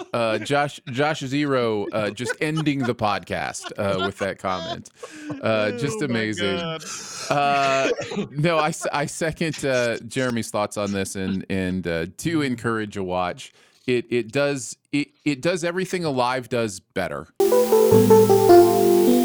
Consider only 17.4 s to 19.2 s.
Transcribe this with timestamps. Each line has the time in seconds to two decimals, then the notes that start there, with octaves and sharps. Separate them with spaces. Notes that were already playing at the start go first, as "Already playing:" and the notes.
Already playing: A3 F4 G4
17.52 B4
17.72 A4
17.91 A2 G3 B3 A4
18.10 A4
18.30 G4
18.49 F4
19.07 B3